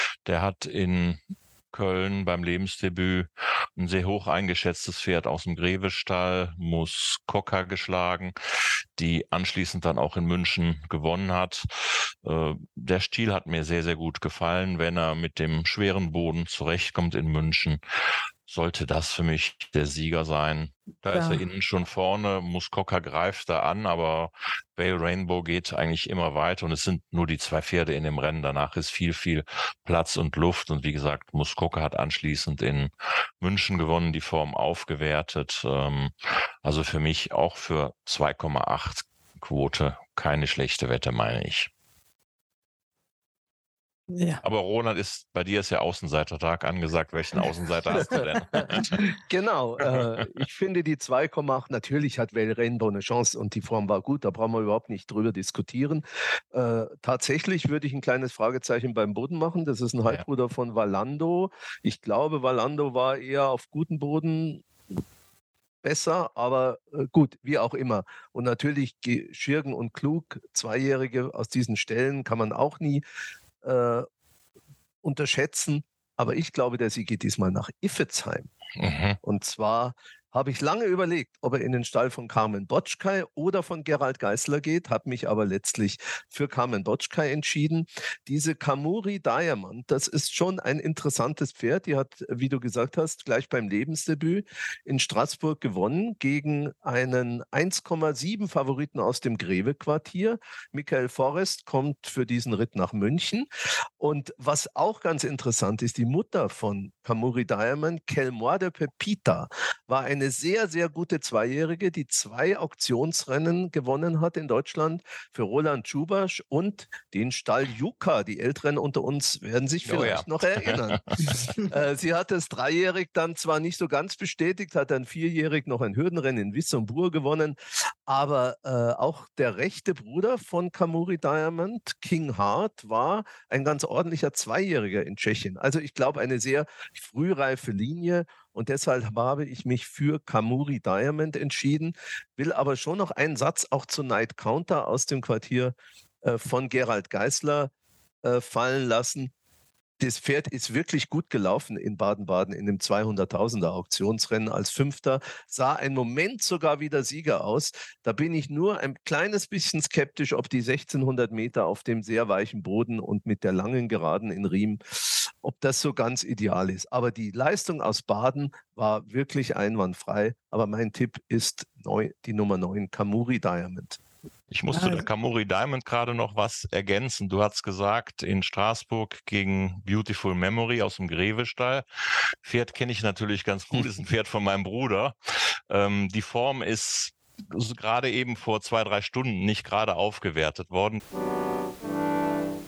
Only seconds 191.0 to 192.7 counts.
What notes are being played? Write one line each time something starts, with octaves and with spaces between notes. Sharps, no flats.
G#1 F#3 B3 D4 G4
G2 E3 A3 D4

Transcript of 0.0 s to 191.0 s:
Der hat in Köln beim Lebensdebüt ein sehr hoch eingeschätztes Pferd aus dem Grevestall, muss Cocker geschlagen, die anschließend dann auch in München gewonnen hat. Äh, der Stil hat mir sehr, sehr gut gefallen, wenn er mit dem schweren Boden zurechtkommt in München sollte das für mich der Sieger sein. Da ja. ist er innen schon vorne, Muskoka greift da an, aber Vale Rainbow geht eigentlich immer weiter und es sind nur die zwei Pferde in dem Rennen. Danach ist viel, viel Platz und Luft und wie gesagt, Muskoka hat anschließend in München gewonnen, die Form aufgewertet. Ähm, also für mich auch für 2,8 Quote keine schlechte Wette, meine ich. Ja. Aber Ronald ist, bei dir ist ja Außenseitertag angesagt. Welchen Außenseiter hast du denn? genau. Äh, ich finde die 2,8, natürlich hat Well Rainbow eine Chance und die Form war gut, da brauchen wir überhaupt nicht drüber diskutieren. Äh, tatsächlich würde ich ein kleines Fragezeichen beim Boden machen. Das ist ein Halbbruder ja. von Valando. Ich glaube, Valando war eher auf guten Boden besser, aber äh, gut, wie auch immer. Und natürlich Schirgen und Klug, Zweijährige aus diesen Stellen kann man auch nie äh, unterschätzen. Aber ich glaube, der Sieg geht diesmal nach Iffezheim. Mhm. Und zwar habe ich lange überlegt, ob er in den Stall von Carmen Botschkai oder von Gerald Geißler geht, habe mich aber letztlich für Carmen Botschkai entschieden. Diese Kamuri Diamond, das ist schon ein interessantes Pferd. Die hat, wie du gesagt hast, gleich beim Lebensdebüt in Straßburg gewonnen gegen einen 1,7 Favoriten aus dem Greve-Quartier. Michael Forrest kommt für diesen Ritt nach München. Und was auch ganz interessant ist, die Mutter von Kamuri Diamond, Kelmoire de Pepita, war eine sehr, sehr gute Zweijährige, die zwei Auktionsrennen gewonnen hat in Deutschland für Roland Schubasch und den Stall Juka. Die Älteren unter uns werden sich vielleicht oh ja. noch erinnern. äh, sie hat es dreijährig dann zwar nicht so ganz bestätigt, hat dann vierjährig noch ein Hürdenrennen in Wissembourg gewonnen, aber äh, auch der rechte Bruder von Kamuri Diamond, King Hart, war ein ganz ordentlicher Zweijähriger in Tschechien. Also ich glaube, eine sehr frühreife Linie und deshalb habe ich mich für Kamuri Diamond entschieden, will aber schon noch einen Satz auch zu Night Counter aus dem Quartier äh, von Gerald Geißler äh, fallen lassen. Das Pferd ist wirklich gut gelaufen in Baden-Baden in dem 200.000er Auktionsrennen als Fünfter, sah einen Moment sogar wieder Sieger aus. Da bin ich nur ein kleines bisschen skeptisch, ob die 1600 Meter auf dem sehr weichen Boden und mit der langen Geraden in Riem ob das so ganz ideal ist. Aber die Leistung aus Baden war wirklich einwandfrei. Aber mein Tipp ist neu, die Nummer 9, Kamuri Diamond. Ich muss zu der Kamuri Diamond gerade noch was ergänzen. Du hast gesagt, in Straßburg gegen Beautiful Memory aus dem Grevestall. Pferd kenne ich natürlich ganz gut, ist ein Pferd von meinem Bruder. Ähm, die Form ist gerade eben vor zwei, drei Stunden nicht gerade aufgewertet worden.